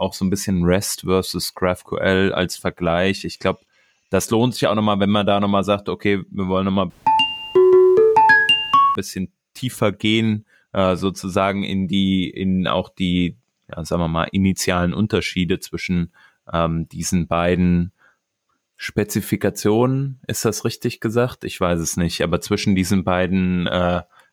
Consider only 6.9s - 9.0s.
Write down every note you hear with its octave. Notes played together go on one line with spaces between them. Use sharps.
A5
F7
F#4
F#4
A4
A5
G#6
F7
C#6